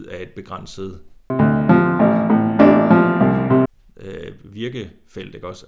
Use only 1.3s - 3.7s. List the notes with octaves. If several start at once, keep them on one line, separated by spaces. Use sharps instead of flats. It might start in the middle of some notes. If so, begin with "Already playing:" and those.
Already playing: C3
D2
F3
A1
A2
A1 D4
F3
C2
C3